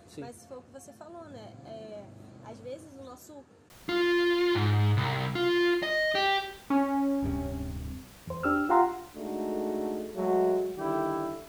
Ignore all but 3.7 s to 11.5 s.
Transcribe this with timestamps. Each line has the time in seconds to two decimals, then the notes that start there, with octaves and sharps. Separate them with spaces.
3.89 F4
4.55 G#2
4.97 C2
5.35 F4
5.83 D#5
6.15 G4
6.70 C#4
7.22 D1 G2 C3
8.27 E2 C5
8.43 D4 G4 E6 F6
8.69 F4 G4 F5 F#5 A#5 C6
9.16 G#3 A3 D4 D#4 F#4
10.16 F#3 G#3 A3 F#4
10.77 D3 D#3 G3 E4 G4